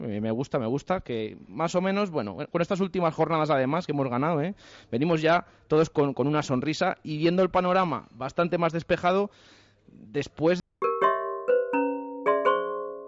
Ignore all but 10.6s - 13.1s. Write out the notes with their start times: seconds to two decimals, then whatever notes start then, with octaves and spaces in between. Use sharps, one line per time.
10.82 G4 A#4
11.02 G4 C#5 D#5 E5 C6
11.48 B4 C5
11.73 C#4 A#5
12.26 G#4 D5 E5 C6
12.45 G#4 C5 C6 C#6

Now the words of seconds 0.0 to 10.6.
Me gusta, me gusta, que más o menos, bueno, con estas últimas jornadas además que hemos ganado, ¿eh? Venimos ya todos con, una sonrisa y viendo el panorama bastante más despejado después